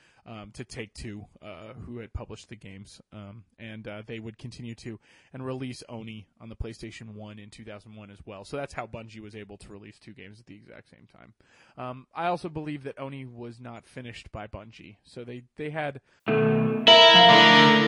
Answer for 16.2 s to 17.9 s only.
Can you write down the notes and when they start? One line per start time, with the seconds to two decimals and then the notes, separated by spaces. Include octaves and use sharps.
16.28 B2 D#3 A3
16.88 E4 A#4 E5
17.14 F#2 F3 F5
17.30 D3 A3 D#4 E4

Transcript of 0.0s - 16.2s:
um, to Take Two, uh, who had published the games, um, and uh, they would continue to and release Oni on the PlayStation One in 2001 as well. So that's how Bungie was able to release two games at the exact same time. Um, I also believe that Oni was not finished by Bungie, so they they had